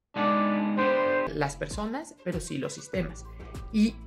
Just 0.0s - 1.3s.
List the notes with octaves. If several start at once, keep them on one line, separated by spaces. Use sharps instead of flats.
G#3 B3 D4 D#4 G#4 D5
G3 B3 D4 C5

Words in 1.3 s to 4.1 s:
las personas, pero sí los sistemas. Y